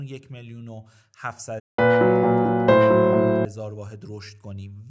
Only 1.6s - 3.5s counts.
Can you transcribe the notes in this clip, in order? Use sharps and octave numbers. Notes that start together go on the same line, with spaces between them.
A#2 B4
F#3
A#2
F#3
A2 C5
F#3
A2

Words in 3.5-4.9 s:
هزار واحد رشد کنیم.